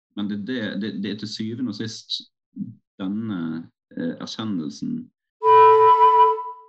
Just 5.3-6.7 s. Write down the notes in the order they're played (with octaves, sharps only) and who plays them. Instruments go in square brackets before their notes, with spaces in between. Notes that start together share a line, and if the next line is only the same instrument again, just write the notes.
[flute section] A4 B5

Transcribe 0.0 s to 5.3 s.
Men det, det, det, det er til syvende og sist denne eh, erkjennelsen